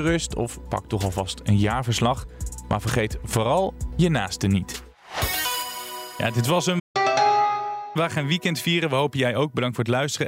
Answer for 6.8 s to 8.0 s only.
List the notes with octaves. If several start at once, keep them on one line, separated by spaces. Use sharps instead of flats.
G4
E5
G#4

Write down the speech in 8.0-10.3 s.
We gaan weekend vieren. We hopen jij ook. Bedankt voor het luisteren.